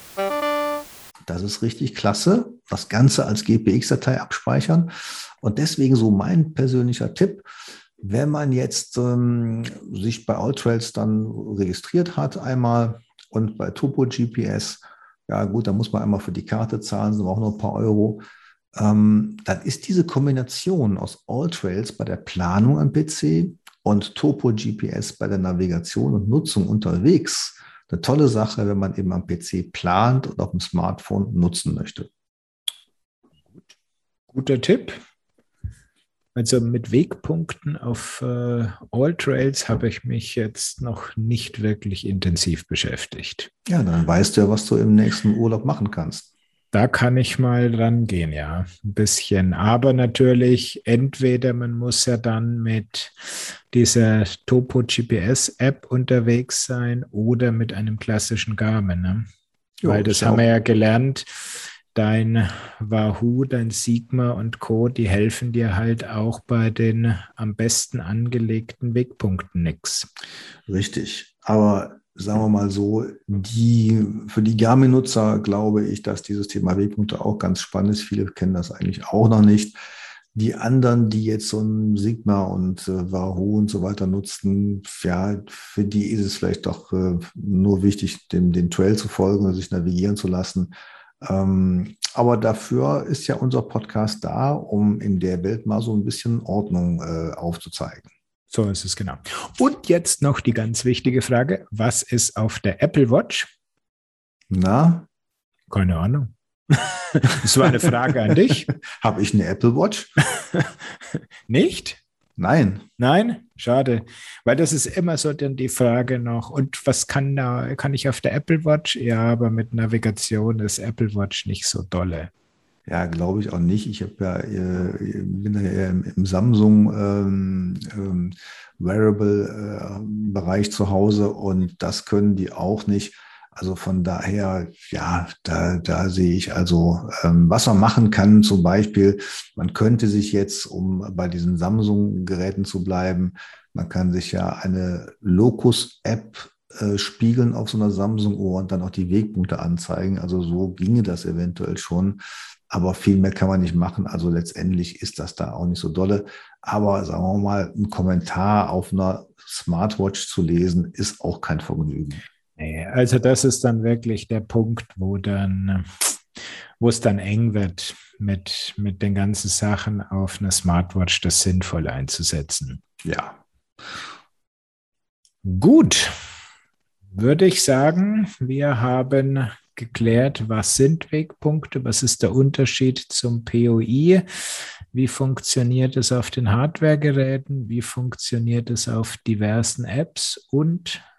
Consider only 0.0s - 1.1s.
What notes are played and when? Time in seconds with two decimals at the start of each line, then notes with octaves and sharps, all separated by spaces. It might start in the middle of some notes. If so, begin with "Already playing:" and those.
0.18 G3
0.30 D4
0.42 D4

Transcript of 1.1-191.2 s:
Das ist richtig klasse. Das Ganze als GPX-Datei abspeichern. Und deswegen so mein persönlicher Tipp, wenn man jetzt ähm, sich bei Alltrails dann registriert hat einmal und bei Topo GPS, ja gut, da muss man einmal für die Karte zahlen, sind auch noch ein paar Euro ähm, dann ist diese Kombination aus Alltrails bei der Planung am PC und Topo GPS bei der Navigation und Nutzung unterwegs eine tolle Sache, wenn man eben am PC plant und auf dem Smartphone nutzen möchte. Guter Tipp. Also mit Wegpunkten auf äh, Alltrails habe ich mich jetzt noch nicht wirklich intensiv beschäftigt. Ja, dann weißt du ja, was du im nächsten Urlaub machen kannst. Da kann ich mal dran gehen, ja, ein bisschen. Aber natürlich, entweder man muss ja dann mit dieser Topo GPS App unterwegs sein oder mit einem klassischen Garmin. Ne? Jo, Weil das haben wir ja gelernt. Dein Wahoo, dein Sigma und Co., die helfen dir halt auch bei den am besten angelegten Wegpunkten nichts. Richtig. Aber sagen wir mal so, die, für die Garmin-Nutzer glaube ich, dass dieses Thema Wegpunkte auch ganz spannend ist. Viele kennen das eigentlich auch noch nicht. Die anderen, die jetzt so ein Sigma und äh, Wahoo und so weiter nutzten, ja, für die ist es vielleicht doch äh, nur wichtig, dem, den Trail zu folgen und sich navigieren zu lassen. Ähm, aber dafür ist ja unser Podcast da, um in der Welt mal so ein bisschen Ordnung äh, aufzuzeigen. So ist es genau. Und jetzt noch die ganz wichtige Frage: Was ist auf der Apple Watch? Na? Keine Ahnung. Das war eine Frage an dich. Habe ich eine Apple Watch? Nicht? Nein. Nein? Schade. Weil das ist immer so dann die Frage noch. Und was kann da, kann ich auf der Apple Watch? Ja, aber mit Navigation ist Apple Watch nicht so dolle. Ja, glaube ich auch nicht. Ich habe ja, äh, bin ja im, im Samsung ähm, ähm, Wearable-Bereich äh, zu Hause und das können die auch nicht. Also von daher, ja, da, da sehe ich also, ähm, was man machen kann, zum Beispiel, man könnte sich jetzt, um bei diesen Samsung-Geräten zu bleiben, man kann sich ja eine Locus-App äh, spiegeln auf so einer Samsung-Uhr und dann auch die Wegpunkte anzeigen. Also so ginge das eventuell schon. Aber viel mehr kann man nicht machen. Also letztendlich ist das da auch nicht so dolle. Aber sagen wir mal, ein Kommentar auf einer Smartwatch zu lesen, ist auch kein Vergnügen. Nee, also das ist dann wirklich der Punkt, wo dann, wo es dann eng wird, mit, mit den ganzen Sachen auf einer Smartwatch das sinnvoll einzusetzen. Ja. Gut, würde ich sagen, wir haben geklärt, was sind Wegpunkte, was ist der Unterschied zum POI, wie funktioniert es auf den Hardware-Geräten, wie funktioniert es auf diversen Apps und